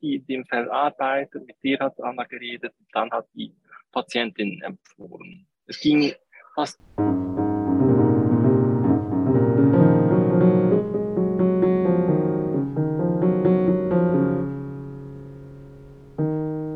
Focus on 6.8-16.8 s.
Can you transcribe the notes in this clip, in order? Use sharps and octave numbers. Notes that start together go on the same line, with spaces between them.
G#2
F#2
G#2
F#2
C3
A#2
G#2
A#2
C3
F#2
G#2
F#2
C3
A#2
C#3
F3
D#3
F#3
F3
F#3
G#3
G#3
F#3
F#3
F#3
F3
D#3
C#3
D#3
F3
F#3
F#3
F#3
F3
C#3
D#3